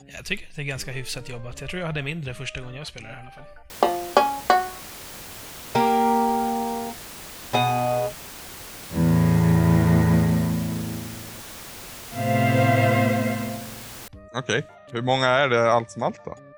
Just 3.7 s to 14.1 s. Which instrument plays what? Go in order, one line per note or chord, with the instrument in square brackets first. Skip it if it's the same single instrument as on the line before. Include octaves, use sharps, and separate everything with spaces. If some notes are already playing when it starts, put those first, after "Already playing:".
[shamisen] F3
C#4
F#4
[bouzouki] A#3 G4 A#4
B2 G#4 F#5
[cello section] E2 A2
A2 C3 B3 C5 E5 F5